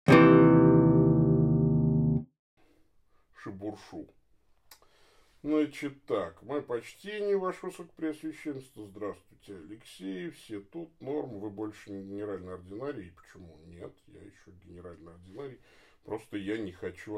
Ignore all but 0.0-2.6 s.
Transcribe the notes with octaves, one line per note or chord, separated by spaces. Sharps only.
D#2 C3 E3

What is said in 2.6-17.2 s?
шебуршу. Значит так, мое почтение, ваше высокопреосвященство, здравствуйте, Алексей, все тут, норм, вы больше не генеральный ординарий, почему? Нет, я еще генеральный ординарий, просто я не хочу